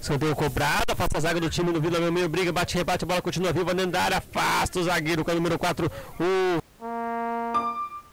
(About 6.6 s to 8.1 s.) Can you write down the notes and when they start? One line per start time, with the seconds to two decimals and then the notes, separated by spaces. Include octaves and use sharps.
6.82 A#3
7.54 D6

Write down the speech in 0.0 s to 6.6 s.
Escanteio cobrado, afasta a zaga do time do Vila Belmiro, briga, bate, rebate, a bola continua viva dentro da área, afasta o zagueiro com o número 4, o